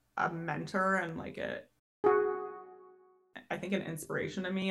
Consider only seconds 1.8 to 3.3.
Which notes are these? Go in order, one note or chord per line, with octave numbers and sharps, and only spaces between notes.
F#4 G#4